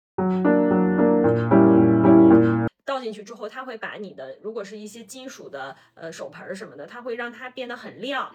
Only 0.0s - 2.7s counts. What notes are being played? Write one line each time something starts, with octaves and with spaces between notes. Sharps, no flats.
F#3
A#3 D4
F#3
A#3 D4
A#2
G3 C#4 E4
A#2
G3 C#4 E4
A#2